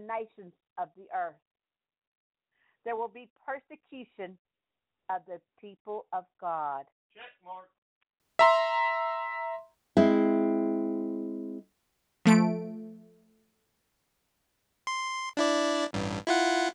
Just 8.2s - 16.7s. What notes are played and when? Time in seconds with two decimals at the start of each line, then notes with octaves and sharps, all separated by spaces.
8.39 E5 A#5 C6
9.97 G#3 C4 E4
12.25 F3 A3 D7
14.87 C6
15.37 D4 E4 D5
15.93 A1 G2
16.27 E4 F4 F#5